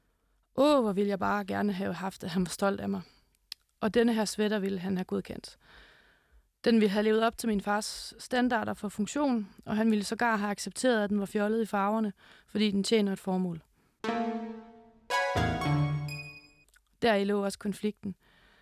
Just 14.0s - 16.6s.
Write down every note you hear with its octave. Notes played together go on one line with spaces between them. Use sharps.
A3 A#3
B4 C#5 F#5 G#5 B5
A1 E2 D#3 F5 F#5 G#6
D3 C#6
D#7